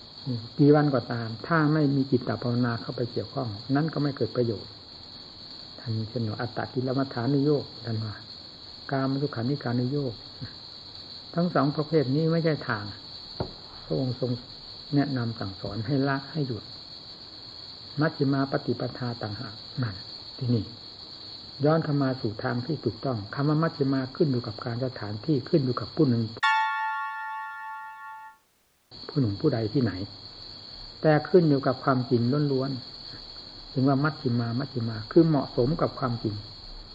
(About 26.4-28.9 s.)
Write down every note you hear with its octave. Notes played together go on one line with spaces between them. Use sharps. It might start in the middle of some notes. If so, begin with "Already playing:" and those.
A5 C#6 F6 A6 A#6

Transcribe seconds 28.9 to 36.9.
ผู้หนุ่มผู้ใดที่ไหนแต่ขึ้นอยู่กับความจริงล้วนๆถึงว่ามัชฌิมามัชฌิมาคือเหมาะสมกับความจริง